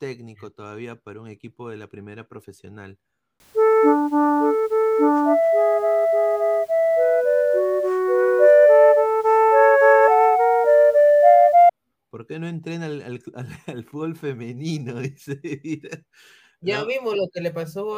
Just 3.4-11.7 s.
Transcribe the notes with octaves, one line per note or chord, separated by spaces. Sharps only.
A4
D4
D4
A4
A4
D4
E5
G#4
E5
G#4
E5
E5
B4
D5
F#4
F#4
B4
D5
A4
A4
A4
C#5
A4
F#5
A#4
D5
D5
F5
F5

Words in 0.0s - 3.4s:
técnico todavía para un equipo de la primera profesional.